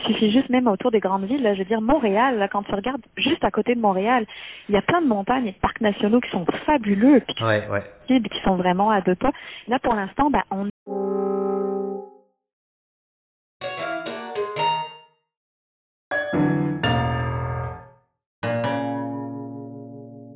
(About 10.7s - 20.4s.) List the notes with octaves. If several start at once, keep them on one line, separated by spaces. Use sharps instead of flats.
G3 C4 G#4
F#4 C#5
E3 E4 F5
A#3 D4 F#4
G#3
D#3 A4 A#5
D5 F#5 G#6
F2 D3 E3 F#3
E1 A1 A#3 A6 F7
A#2
C#3